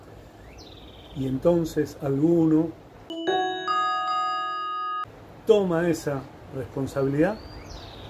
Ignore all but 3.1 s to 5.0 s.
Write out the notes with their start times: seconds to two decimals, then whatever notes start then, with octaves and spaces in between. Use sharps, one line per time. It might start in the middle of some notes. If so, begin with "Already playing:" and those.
Already playing: E4 F#7
3.27 F#4 G#6
3.68 D#6
4.08 D#6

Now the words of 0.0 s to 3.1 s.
Y entonces alguno